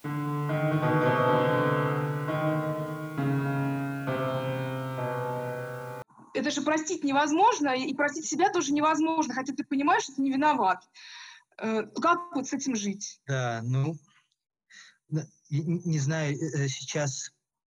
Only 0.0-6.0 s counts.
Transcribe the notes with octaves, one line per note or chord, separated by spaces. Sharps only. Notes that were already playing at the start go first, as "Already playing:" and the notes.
D3
D#3
D#3
B2
B2
C3
D3
D3
D#3
C#3
C3
B2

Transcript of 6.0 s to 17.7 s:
это же простить невозможно, и простить себя тоже невозможно, хотя ты понимаешь, что ты не виноват. Э, как вот с этим жить? Да, ну, не знаю э, сейчас,